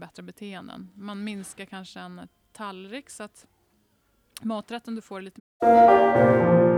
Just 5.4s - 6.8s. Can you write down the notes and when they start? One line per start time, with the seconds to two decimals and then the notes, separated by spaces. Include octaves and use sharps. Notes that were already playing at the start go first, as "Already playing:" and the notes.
5.62 A#3 F5
5.88 G4 D5
6.15 A#2 C5
6.40 F3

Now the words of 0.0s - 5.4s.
bättre beteenden. Man minskar kanske en tallrik så att maträtten du får är lite